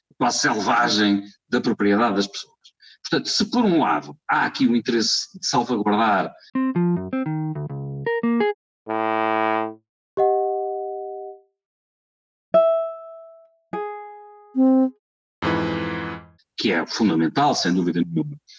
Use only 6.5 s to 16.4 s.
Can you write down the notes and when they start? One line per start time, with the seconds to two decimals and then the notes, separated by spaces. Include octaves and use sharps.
6.55 C4
6.76 F3
6.97 F#2
7.13 C4
7.26 D#3
7.55 D2
7.70 C#2
8.06 A#4
8.23 A#3
8.40 G#4
8.88 A2
10.17 G4 D#5 F#5
12.54 E5
13.73 G#4
14.56 C4
15.42 F2 G#2 E3 B4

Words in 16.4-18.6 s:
que é fundamental, sem dúvida nenhuma,